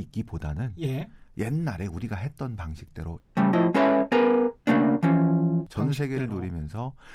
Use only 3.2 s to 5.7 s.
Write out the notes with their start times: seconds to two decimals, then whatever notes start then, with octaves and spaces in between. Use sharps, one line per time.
3.37 C#3 G3 A3
3.53 A2 F3 E4 D#5
3.74 G#3 C#4 A4 B4 C#5 E5
4.12 B3 G#4 A#4 B4
4.67 C#3 E3 A3 A#3 D4
5.03 E3 F3 C#4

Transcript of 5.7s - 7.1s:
전 세계를 누리면서